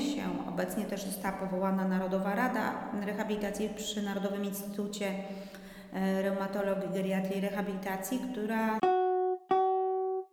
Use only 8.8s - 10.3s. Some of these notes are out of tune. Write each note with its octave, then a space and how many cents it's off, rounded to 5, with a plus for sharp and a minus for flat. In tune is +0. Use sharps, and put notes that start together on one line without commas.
F#4 -5
F#4 +35